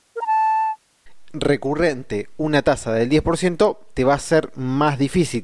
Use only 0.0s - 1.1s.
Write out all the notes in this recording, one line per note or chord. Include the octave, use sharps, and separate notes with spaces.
A#4
A#5
A5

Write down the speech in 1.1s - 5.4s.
recurrente una tasa del 10%, te va a ser más difícil.